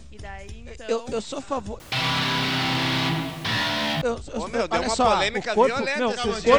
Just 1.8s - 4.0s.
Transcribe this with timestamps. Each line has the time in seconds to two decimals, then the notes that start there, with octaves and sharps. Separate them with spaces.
1.93 C3 E3
3.45 D2 G#2